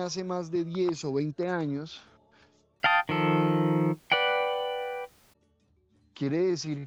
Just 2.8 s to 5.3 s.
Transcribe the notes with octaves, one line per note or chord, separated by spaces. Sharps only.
F5 G5 A5 D#6
D#3 F3 A4
B4 D5 F#5 G5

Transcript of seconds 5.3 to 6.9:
quiere decir